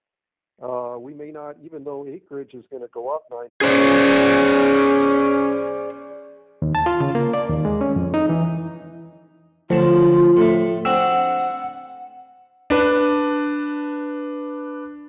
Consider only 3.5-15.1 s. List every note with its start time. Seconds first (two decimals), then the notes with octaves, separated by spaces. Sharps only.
3.61 C#4 G#4 C5 D5
6.62 D#2
6.75 A5
6.86 F4
7.00 C#3
7.15 A#3
7.33 D5
7.49 D#2
7.65 G#3
7.81 C#4
7.96 F2
8.14 D#4
8.29 E3
9.70 D2 F3 F#3 F4 A5
10.37 A2 A3
10.85 C4 D4 F#4 F#5 E6
12.70 D4 B4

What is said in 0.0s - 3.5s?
uh, we may not, even though acreage is going to go up nine